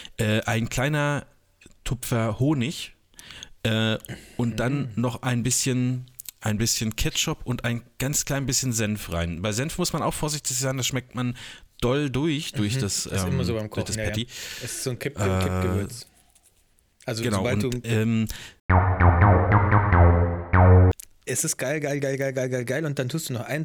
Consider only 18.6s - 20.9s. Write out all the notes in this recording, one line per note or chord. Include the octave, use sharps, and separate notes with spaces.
F#2
F2
G#2
F#2
G#2
G#2
F2
F#2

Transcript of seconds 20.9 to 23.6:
es ist geil, geil, geil, geil, geil, geil, geil und dann tust du noch einen